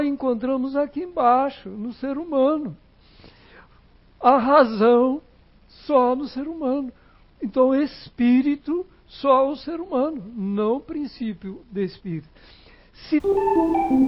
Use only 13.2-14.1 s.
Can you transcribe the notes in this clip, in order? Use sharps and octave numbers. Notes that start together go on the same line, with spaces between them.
G4
A5
E4
G5
C4